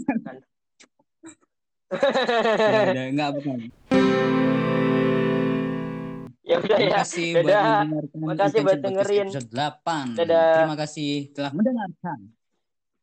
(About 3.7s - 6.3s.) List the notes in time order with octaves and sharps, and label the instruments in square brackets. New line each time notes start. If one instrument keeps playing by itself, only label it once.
[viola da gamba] C3 E3 A3 [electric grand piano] G3 C4